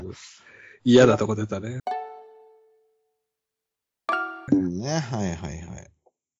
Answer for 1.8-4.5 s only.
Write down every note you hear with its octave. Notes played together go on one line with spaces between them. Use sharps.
A4 F#5
E4 F#4 D6 F6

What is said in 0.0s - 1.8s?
嫌なとこ出たね。